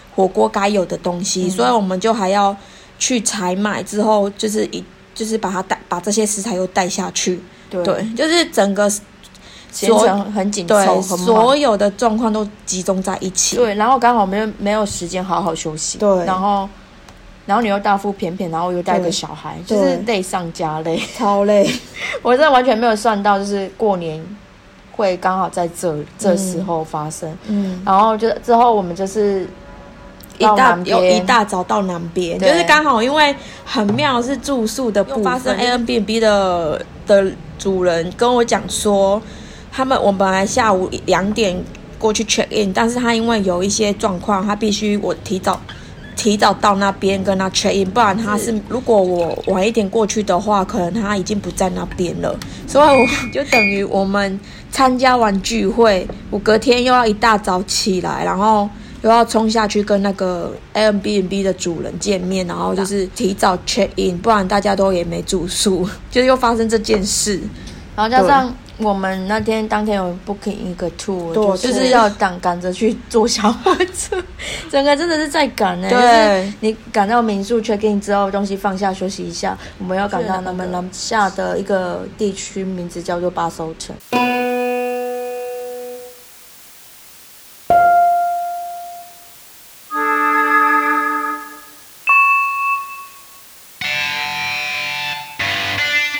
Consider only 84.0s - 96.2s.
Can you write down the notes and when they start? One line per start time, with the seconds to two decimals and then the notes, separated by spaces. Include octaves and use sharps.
84.13 B3 B4
87.70 F5
89.92 D4 A4 D#6 G#6
92.07 C#6 E7
93.82 F#5 A5
95.40 G2 B3
95.79 D4